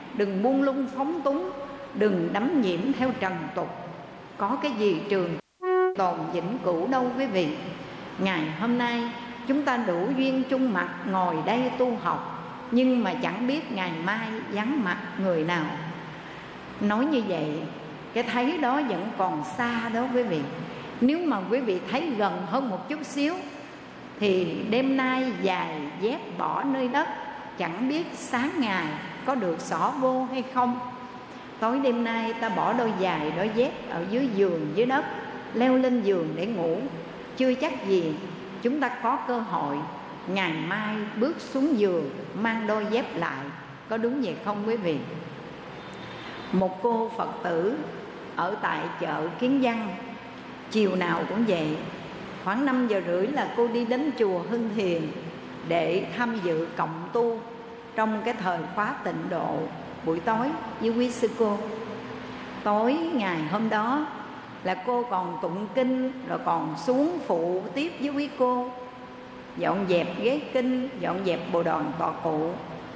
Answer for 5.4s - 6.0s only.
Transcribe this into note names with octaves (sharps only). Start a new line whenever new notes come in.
F#4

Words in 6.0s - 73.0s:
tồn vĩnh cửu đâu quý vị. Ngày hôm nay, chúng ta đủ duyên chung mặt ngồi đây tu học, nhưng mà chẳng biết ngày mai vắng mặt người nào. Nói như vậy cái thấy đó vẫn còn xa đó quý vị. Nếu mà quý vị thấy gần hơn một chút xíu, thì đêm nay dài dép bỏ nơi đất, chẳng biết sáng ngày có được xỏ vô hay không. Tối đêm nay ta bỏ đôi giày, đôi dép ở dưới giường, dưới đất, leo lên giường để ngủ. Chưa chắc gì chúng ta có cơ hội ngày mai bước xuống giường, mang đôi dép lại. Có đúng vậy không quý vị? Một cô phật tử ở tại chợ kiến văn. Chiều nào cũng vậy, khoảng 5 giờ rưỡi là cô đi đến chùa Hưng thiền để tham dự cộng tu trong cái thời khóa tịnh độ buổi tối với quý sư cô. Tối ngày hôm đó là cô còn tụng kinh rồi còn xuống phụ tiếp với quý cô. Dọn dẹp ghế kinh, dọn dẹp bộ đoàn tọa cụ.